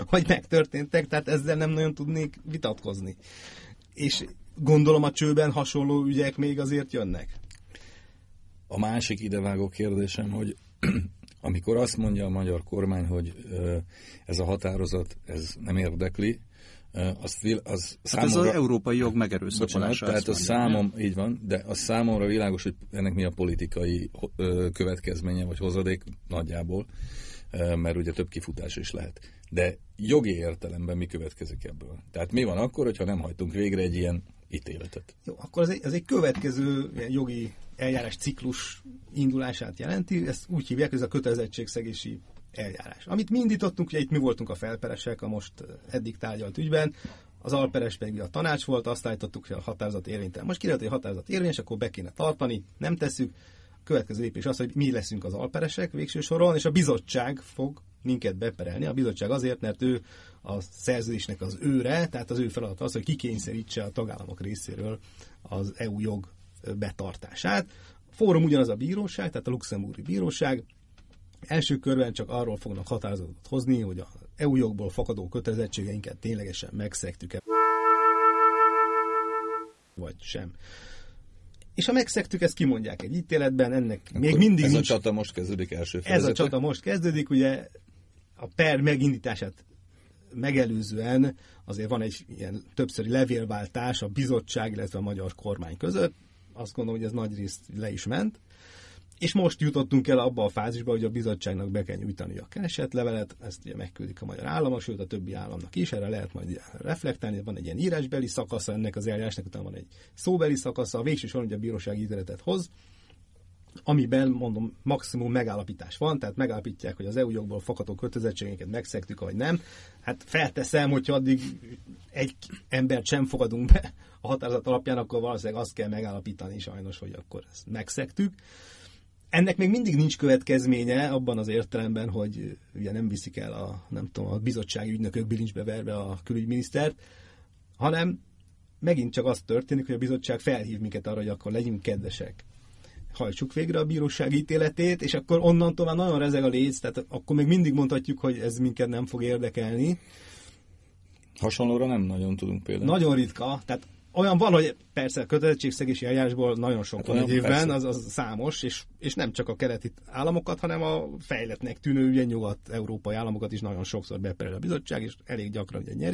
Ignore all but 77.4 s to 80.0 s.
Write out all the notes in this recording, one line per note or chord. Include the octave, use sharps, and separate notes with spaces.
E4 A4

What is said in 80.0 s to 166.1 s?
vagy sem. És ha megszegtük, ezt kimondják egy ítéletben, ennek még Akkor mindig ez nincs... a csata most kezdődik első Ez a fejezete. csata most kezdődik, ugye a per megindítását megelőzően azért van egy ilyen többszöri levélváltás a bizottság, illetve a magyar kormány között. Azt gondolom, hogy ez nagy részt le is ment. És most jutottunk el abba a fázisba, hogy a bizottságnak be kell nyújtani a keresetlevelet, ezt ugye megküldik a magyar államok, sőt a többi államnak is, erre lehet majd reflektálni, van egy ilyen írásbeli szakasza ennek az eljárásnak, utána van egy szóbeli szakasza, a végső soron ugye a bíróság ítéletet hoz, amiben mondom maximum megállapítás van, tehát megállapítják, hogy az EU jogból fakadó kötelezettségeket megszegtük, vagy nem. Hát felteszem, hogyha addig egy embert sem fogadunk be a határozat alapján, akkor valószínűleg azt kell megállapítani sajnos, hogy akkor ezt megszegtük. Ennek még mindig nincs következménye abban az értelemben, hogy ugye nem viszik el a, nem tudom, a bizottsági ügynökök bilincsbe verve a külügyminisztert, hanem megint csak az történik, hogy a bizottság felhív minket arra, hogy akkor legyünk kedvesek hajtsuk végre a bíróság ítéletét, és akkor onnantól már nagyon rezeg a léc, tehát akkor még mindig mondhatjuk, hogy ez minket nem fog érdekelni. Hasonlóra nem nagyon tudunk például. Nagyon ritka, tehát olyan van, hogy persze a kötelezettségszegési eljárásból nagyon sok Hát van egy olyan, évben, az, az számos, és, és nem csak a keleti államokat, hanem a fejletnek tűnő ugye nyugat-európai államokat is nagyon sokszor beperel a bizottság, és elég gyakran ugye nyer